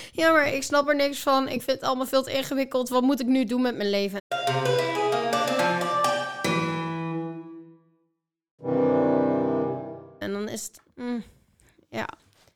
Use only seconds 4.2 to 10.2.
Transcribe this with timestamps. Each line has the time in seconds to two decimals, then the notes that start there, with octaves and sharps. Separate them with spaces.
4.32 F5
4.47 C3
4.65 B4
4.78 E4
4.95 G#4
5.12 A#3
5.33 D4
5.47 C4
5.59 F3
5.81 D5
6.04 G5
6.44 E3
8.61 G2 C3 D#3 E3 G3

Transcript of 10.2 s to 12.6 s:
En dan is het, mm, ja.